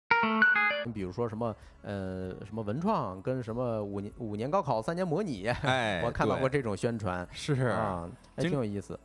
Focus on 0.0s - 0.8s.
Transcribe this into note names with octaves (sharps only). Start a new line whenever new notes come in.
A#4
A3
F#6
G#4
D5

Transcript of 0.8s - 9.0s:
你比如说什么呃什么文创跟什么五年五年高考三年模拟，哎， 我看到过这种宣传。是。啊，还挺有意思。